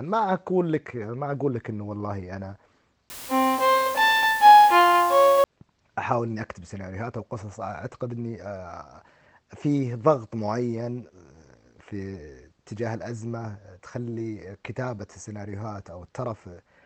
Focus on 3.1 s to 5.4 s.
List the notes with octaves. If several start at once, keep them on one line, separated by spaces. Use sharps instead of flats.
C4
C5
A5
G#5
F4
C#5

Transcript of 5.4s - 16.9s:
أحاول إني أكتب سيناريوهات أو قصص أعتقد إني آه، فيه ضغط معين في تجاه الأزمة تخلي كتابة السيناريوهات أو الترف